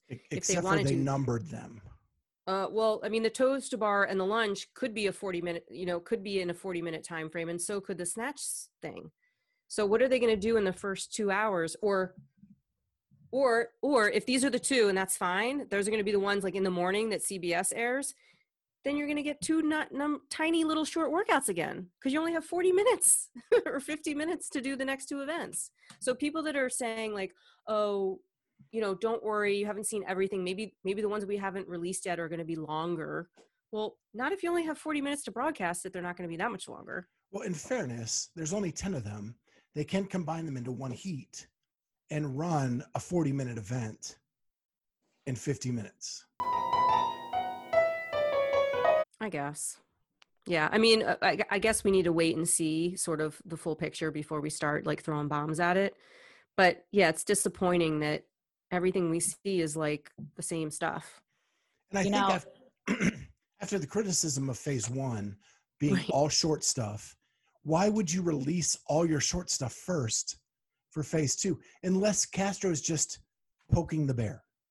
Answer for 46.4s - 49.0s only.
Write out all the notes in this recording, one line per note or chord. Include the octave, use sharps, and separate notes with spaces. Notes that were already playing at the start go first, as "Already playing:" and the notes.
Already playing: B5
A#5
B5
A5
A#5
F#5
E5
D5
C#5
C#5
B4
D#5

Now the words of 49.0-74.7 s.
i guess. Yeah i mean uh, I, I guess we need to wait and see sort of the full picture before we start like throwing bombs at it. But yeah it's disappointing that everything we see is like the same stuff And I You think know- after, after the criticism of phase one being Right. all short stuff, why would you release all your short stuff first for phase two? Unless Castro is just poking the bear.